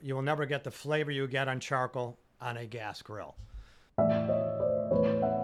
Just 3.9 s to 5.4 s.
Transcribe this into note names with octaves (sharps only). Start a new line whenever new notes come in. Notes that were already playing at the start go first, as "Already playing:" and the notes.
A2 E3 D5 E5
C#5 D#5
C5 D5
A2 E3 B4 C#5
E5 F#5